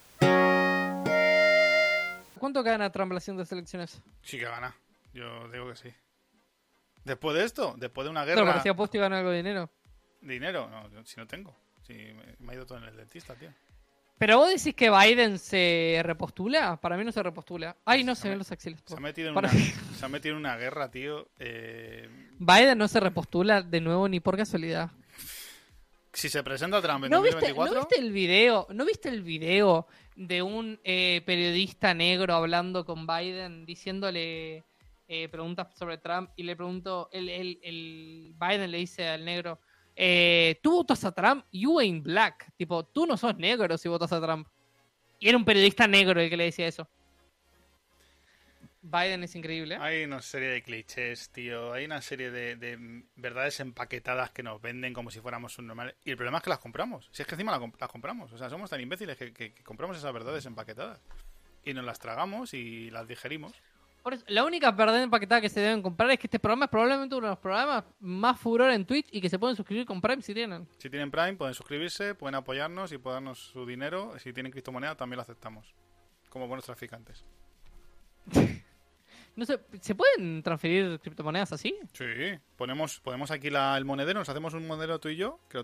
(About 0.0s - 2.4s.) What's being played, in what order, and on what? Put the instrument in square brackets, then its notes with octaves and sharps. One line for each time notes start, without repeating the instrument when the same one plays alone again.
[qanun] F#3 C#4 A#4 [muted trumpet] D#5
[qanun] A#4 [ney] D#5 [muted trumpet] F5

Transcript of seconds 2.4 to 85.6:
¿Cuánto gana Trump las siguientes elecciones? Sí que gana. Yo digo que sí. Después de esto, después de una Pero guerra, porque si apuesto y gana algo de dinero. Dinero, no, si no tengo. Si me, me ha ido todo en el dentista, tío. Pero vos decís que Biden se repostula. Para mí no se repostula. Ay, no se ven los axiles. Se ha metido en, una, se ha metido en una guerra, tío. eh, Biden no se repostula de nuevo ni por casualidad. si se presenta Trump en ¿No viste, 2024, ¿No viste el video? ¿No viste el video de un eh, periodista negro hablando con Biden diciéndole eh, preguntas sobre Trump y le pregunto, el, el- el Biden le dice al negro, eh, tú votas a Trump, you ain't black. Tipo, tú no sos negro si votas a Trump. Y era un periodista negro el que le decía eso. Biden es increíble. hay una serie de clichés, tío. Hay una serie de, de verdades empaquetadas que nos venden como si fuéramos un normal. Y el problema es que las compramos. Si es que encima las compramos. O sea, somos tan imbéciles que compramos esas verdades empaquetadas. Y nos las tragamos y las digerimos. Por eso, la única verdad empaquetada que se deben comprar es que este programa es probablemente uno de los programas más furor en Twitch y que se pueden suscribir con Prime si tienen. Si tienen Prime, pueden suscribirse, pueden apoyarnos y pueden darnos su dinero. Si tienen criptomoneda, también lo aceptamos. Como buenos traficantes. No sé, ¿se pueden transferir criptomonedas así? Sí, ponemos, ponemos aquí la- el monedero, nos hacemos un monedero tú y yo, que lo